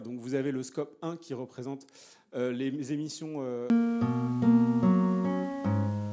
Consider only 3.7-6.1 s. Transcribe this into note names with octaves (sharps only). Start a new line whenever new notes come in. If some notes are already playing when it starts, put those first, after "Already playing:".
Already playing: A#3
B2
A#3
F#3
C#4
G#2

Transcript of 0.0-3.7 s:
Donc vous avez le scope 1 qui représente les émissions